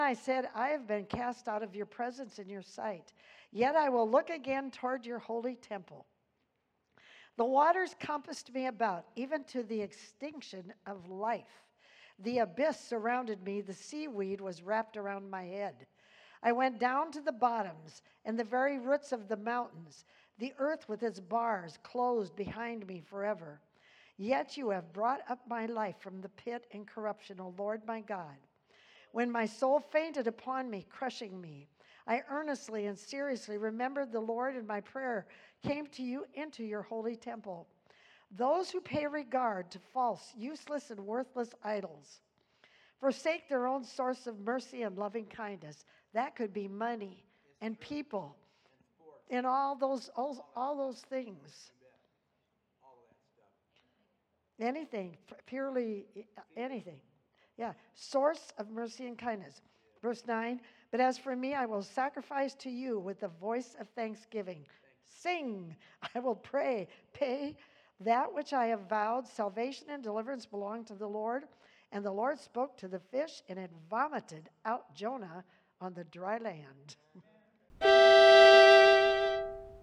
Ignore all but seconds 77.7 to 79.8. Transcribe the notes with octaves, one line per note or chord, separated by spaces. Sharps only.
G4 E5